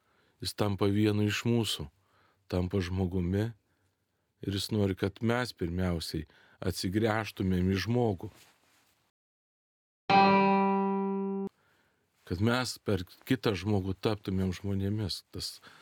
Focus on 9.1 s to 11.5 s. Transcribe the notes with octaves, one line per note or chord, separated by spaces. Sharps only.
G3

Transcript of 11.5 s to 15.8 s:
kad mes per kitą žmogų taptumėm žmonėmis, tas,